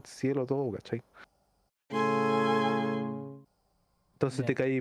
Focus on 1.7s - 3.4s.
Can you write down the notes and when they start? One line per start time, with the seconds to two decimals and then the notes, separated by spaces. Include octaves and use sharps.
1.92 A2 C#3 A4 G#5 C6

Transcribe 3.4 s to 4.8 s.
Entonces te caí